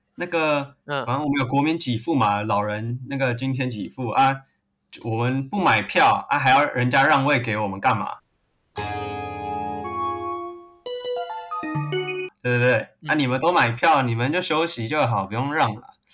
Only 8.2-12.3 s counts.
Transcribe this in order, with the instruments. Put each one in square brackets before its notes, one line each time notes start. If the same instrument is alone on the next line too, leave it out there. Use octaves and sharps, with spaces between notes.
[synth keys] F2 G#2 G#4 [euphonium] D3 [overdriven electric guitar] G#5 A#5
[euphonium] F4 [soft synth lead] C#6
[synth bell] B4
B4
F5
A5
D#6
D#4
D3
F#4
D#7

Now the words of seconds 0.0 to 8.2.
那个，嗯，反正我们有国民给付嘛，老人那个今天给付啊，我们不买票啊，还要人家让位给我们干嘛？